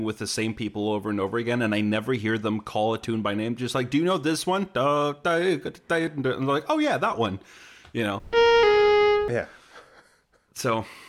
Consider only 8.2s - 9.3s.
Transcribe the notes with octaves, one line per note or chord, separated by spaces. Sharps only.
A#4
G#4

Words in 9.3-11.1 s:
yeah. So,